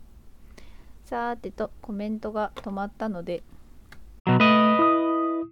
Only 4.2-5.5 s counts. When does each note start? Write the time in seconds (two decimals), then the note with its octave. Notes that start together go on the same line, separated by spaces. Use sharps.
4.27 B2 F#3
4.40 A3 B4 D#5
4.79 E4 D#6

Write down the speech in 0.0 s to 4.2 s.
さーてと、コメントが止まったので、